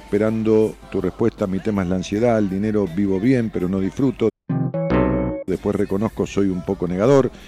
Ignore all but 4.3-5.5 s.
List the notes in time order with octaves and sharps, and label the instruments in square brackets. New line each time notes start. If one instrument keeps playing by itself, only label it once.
[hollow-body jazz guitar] C3 F3 [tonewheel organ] D#3 C4
[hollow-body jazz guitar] E3 [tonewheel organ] C#5
[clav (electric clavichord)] B1 C3 [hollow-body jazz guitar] D#4 F#4 A4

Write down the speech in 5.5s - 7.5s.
después reconozco soy un poco negador